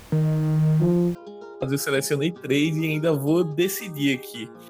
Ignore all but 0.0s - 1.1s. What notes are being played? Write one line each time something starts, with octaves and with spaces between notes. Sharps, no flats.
D#3
F3